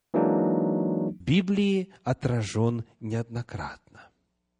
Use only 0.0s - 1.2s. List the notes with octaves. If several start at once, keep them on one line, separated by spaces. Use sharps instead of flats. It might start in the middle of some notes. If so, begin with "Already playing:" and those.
E3 F#3 G#3 A#3 D4 D#4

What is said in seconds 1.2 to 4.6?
Библии отражен неоднократно.